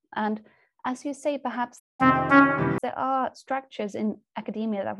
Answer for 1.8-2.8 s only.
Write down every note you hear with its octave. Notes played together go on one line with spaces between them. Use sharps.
F2 C3 D#3 C4
C#4
C3 E3 G3 B3